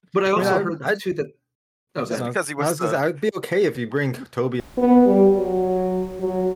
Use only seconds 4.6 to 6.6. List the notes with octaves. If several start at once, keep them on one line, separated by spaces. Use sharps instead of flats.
B3
G3
F#3
F#3